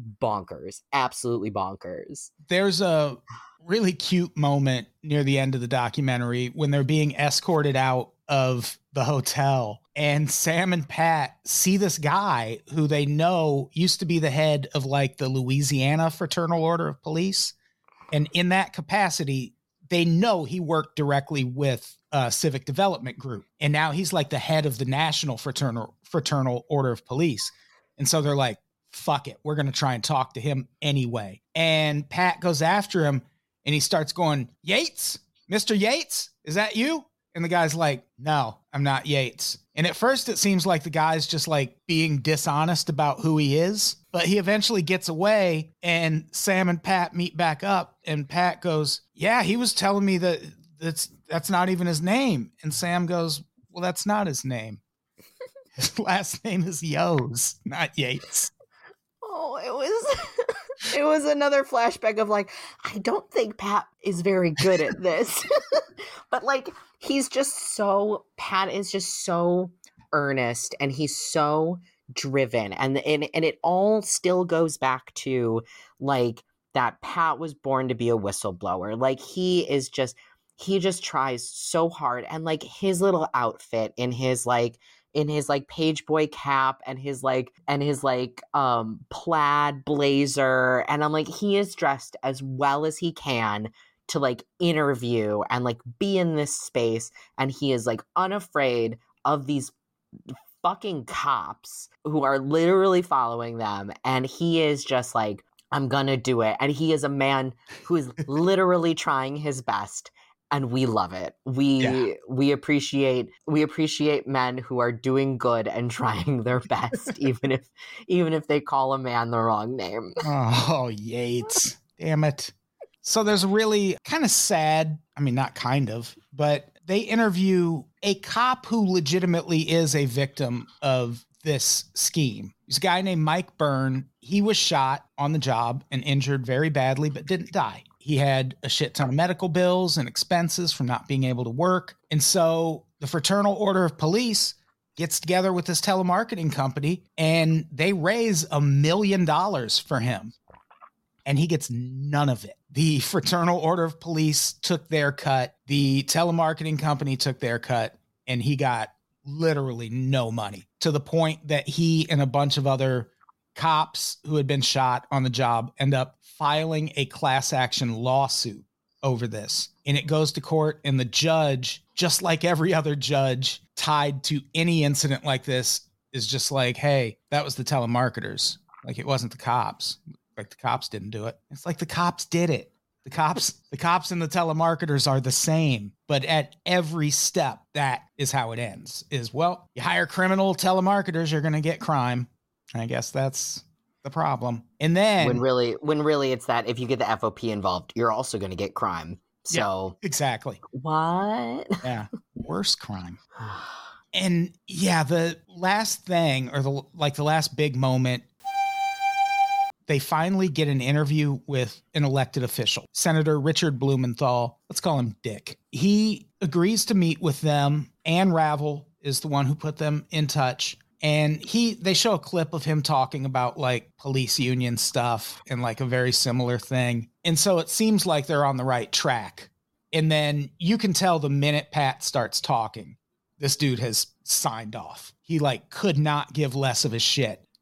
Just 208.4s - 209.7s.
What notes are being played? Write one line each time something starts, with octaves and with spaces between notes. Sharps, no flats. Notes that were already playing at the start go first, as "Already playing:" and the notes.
G5